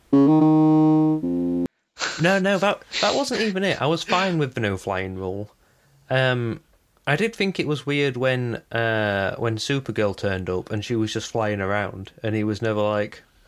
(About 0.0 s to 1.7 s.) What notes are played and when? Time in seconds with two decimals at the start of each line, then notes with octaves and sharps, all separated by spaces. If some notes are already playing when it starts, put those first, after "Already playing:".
0.13 C#3
0.28 D#3
0.41 D#3
1.23 F2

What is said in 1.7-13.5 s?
No, no, that that wasn't even it. I was fine with the no flying rule. Um, I did think it was weird when uh, when Supergirl turned up and she was just flying around, and he was never like,